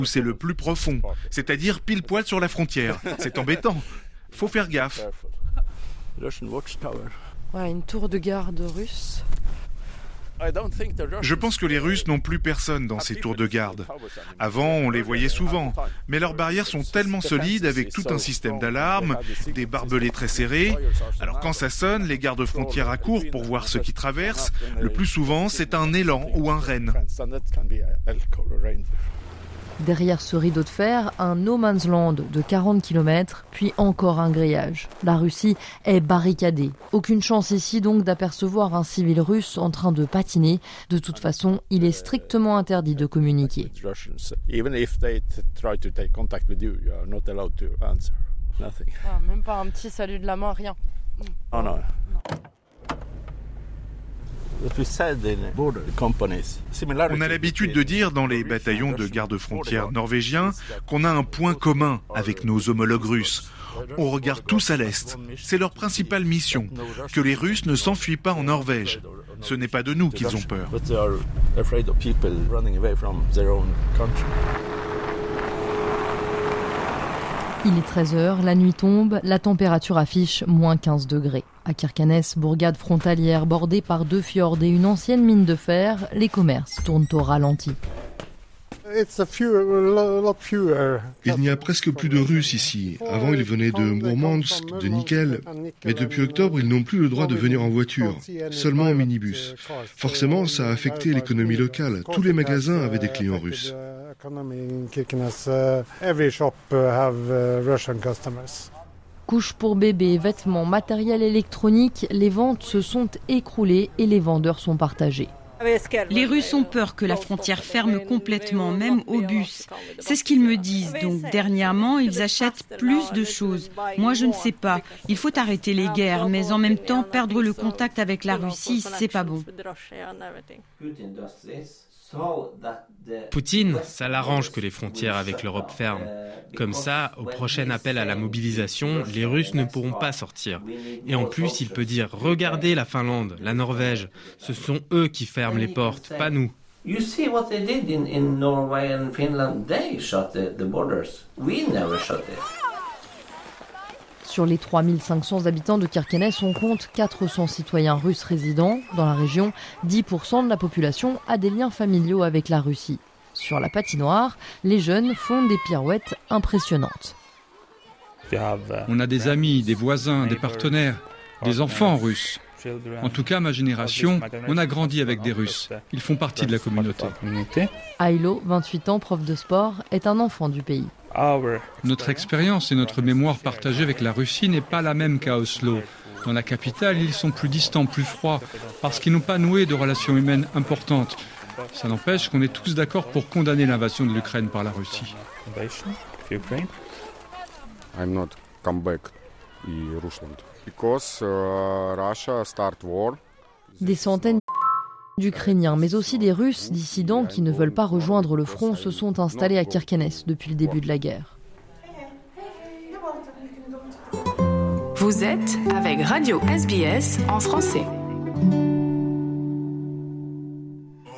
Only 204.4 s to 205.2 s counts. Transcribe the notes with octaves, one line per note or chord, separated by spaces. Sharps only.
C6
C#6
E6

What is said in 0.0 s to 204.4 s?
c'est le plus profond, c'est-à-dire pile poil sur la frontière. C'est embêtant. Faut faire gaffe. Voilà, une tour de garde russe. Je pense que les Russes n'ont plus personne dans ces tours de garde. Avant, on les voyait souvent, mais leurs barrières sont tellement solides avec tout un système d'alarme, des barbelés très serrés. Alors quand ça sonne, les gardes frontières accourent pour voir ce qui traverse. Le plus souvent, c'est un élan ou un renne. Derrière ce rideau de fer, un no man's land de 40 km, puis encore un grillage. La Russie est barricadée. Aucune chance ici donc d'apercevoir un civil russe en train de patiner. De toute façon, il est strictement interdit de communiquer. Ah, même pas un petit salut de la main, rien. Oh, non. On a l'habitude de dire dans les bataillons de garde-frontières norvégiens qu'on a un point commun avec nos homologues russes. On regarde tous à l'Est. C'est leur principale mission, que les Russes ne s'enfuient pas en Norvège. Ce n'est pas de nous qu'ils ont peur. Il est 13h, la nuit tombe, la température affiche moins 15 degrés. À Kirkenes, bourgade frontalière bordée par deux fjords et une ancienne mine de fer, les commerces tournent au ralenti. Il n'y a presque plus de Russes ici. Avant, ils venaient de Mourmansk, de Nickel. Mais depuis octobre, ils n'ont plus le droit de venir en voiture, seulement en minibus. Forcément, ça a affecté l'économie locale. Tous les magasins avaient des clients russes. Couches pour bébés, vêtements, matériel électronique, les ventes se sont écroulées et les vendeurs sont partagés. Les Russes ont peur que la frontière ferme complètement, même au bus. C'est ce qu'ils me disent. Donc dernièrement, ils achètent plus de choses. Moi, je ne sais pas. Il faut arrêter les guerres, mais en même temps, perdre le contact avec la Russie, c'est pas bon. Poutine, ça l'arrange que les frontières avec l'Europe ferment. Comme ça, au prochain appel à la mobilisation, les Russes ne pourront pas sortir. Et en plus, il peut dire, regardez la Finlande, la Norvège, ce sont eux qui ferment les portes, pas nous. You see what they did in, in Norway and Finland? They shut the, the borders. We never shut it. Sur les 3500 habitants de Kirkenes, on compte 400 citoyens russes résidents. Dans la région, 10% de la population a des liens familiaux avec la Russie. Sur la patinoire, les jeunes font des pirouettes impressionnantes. On a des amis, des voisins, des partenaires, des enfants russes. En tout cas, ma génération, on a grandi avec des Russes. Ils font partie de la communauté. Ailo, 28 ans, prof de sport, est un enfant du pays. Notre expérience et notre mémoire partagée avec la Russie n'est pas la même qu'à Oslo. Dans la capitale, ils sont plus distants, plus froids, parce qu'ils n'ont pas noué de relations humaines importantes. Ça n'empêche qu'on est tous d'accord pour condamner l'invasion de l'Ukraine par la Russie. I'm not come back Rusland because uh, Russia start war. Des centaines